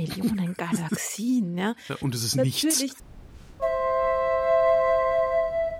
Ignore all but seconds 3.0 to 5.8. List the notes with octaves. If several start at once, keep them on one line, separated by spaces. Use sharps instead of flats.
C5 E5